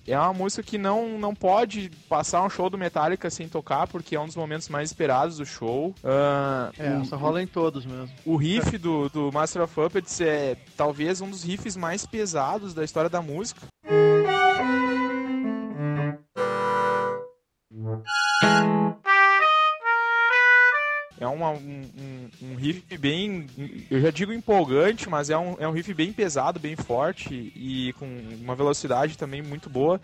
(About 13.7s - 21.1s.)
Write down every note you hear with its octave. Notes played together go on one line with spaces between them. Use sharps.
D#3 G#4
G4 F#5
C4 B4
C4
A3
D3
A#2 D3 G3 B4
A2
G#5 F6 F#6
E3 G#3 A3
G4
D#5
A#4
B4
D5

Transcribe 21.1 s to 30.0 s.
É uma, um, um, um riff bem, eu já digo empolgante, mas é um, é um riff bem pesado, bem forte e com uma velocidade também muito boa.